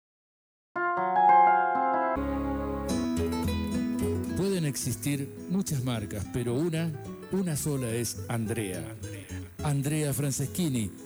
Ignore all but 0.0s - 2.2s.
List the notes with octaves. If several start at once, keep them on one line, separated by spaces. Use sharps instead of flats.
F4
F#3
G#5
C5
F5
C4
E4